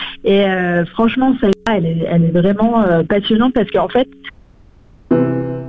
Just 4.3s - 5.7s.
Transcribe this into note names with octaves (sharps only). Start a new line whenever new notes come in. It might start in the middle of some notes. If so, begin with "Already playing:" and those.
C3 E3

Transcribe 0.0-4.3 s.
Et euh, franchement, celle-là, elle est, vraiment passionnante parce qu'en fait,